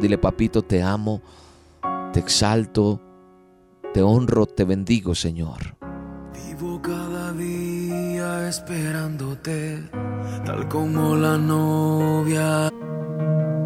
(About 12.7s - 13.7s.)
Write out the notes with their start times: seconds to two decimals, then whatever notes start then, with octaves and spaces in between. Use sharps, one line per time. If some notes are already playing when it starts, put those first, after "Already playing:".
Already playing: A#3
12.81 D#3
13.00 D#3
13.19 D#3
13.39 C3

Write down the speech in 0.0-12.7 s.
Dile, papito, te amo, te exalto, te honro, te bendigo, Señor. Esperándote, tal como la novia